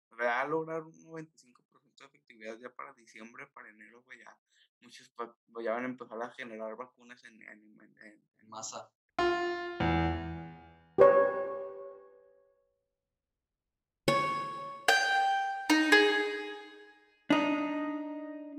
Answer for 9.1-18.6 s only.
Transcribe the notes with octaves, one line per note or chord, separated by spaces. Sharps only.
F4
E2
G4 B4 C#5
C#5
G5
D#4
G#4
D4 D#4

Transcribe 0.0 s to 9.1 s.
Sea, ya lograr un 95% de efectividad ya para diciembre, para enero, güey, ya. Muchos pa- ya van a empezar a generar vacunas en, en- en- En masa.